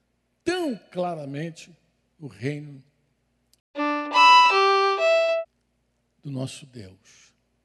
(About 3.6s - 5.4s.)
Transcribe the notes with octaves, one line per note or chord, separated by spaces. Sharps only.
D4
B5 E6
G4
E5